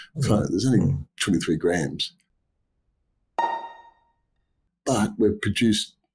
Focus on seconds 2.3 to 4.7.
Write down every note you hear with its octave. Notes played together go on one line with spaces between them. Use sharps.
A#5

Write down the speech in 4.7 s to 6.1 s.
but we've produced